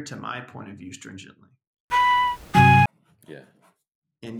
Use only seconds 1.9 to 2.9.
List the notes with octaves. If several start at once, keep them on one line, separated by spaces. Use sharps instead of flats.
B5
G2 C3 F#3 G#5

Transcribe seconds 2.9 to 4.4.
yeah, and